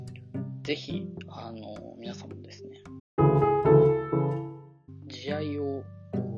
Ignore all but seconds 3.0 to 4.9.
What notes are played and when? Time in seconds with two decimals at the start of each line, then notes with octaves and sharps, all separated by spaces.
3.18 D2 C#3 E3 G#4
3.42 G#4
3.64 D2 C#3 E3 A4
4.12 C#3 E3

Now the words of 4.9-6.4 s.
自愛を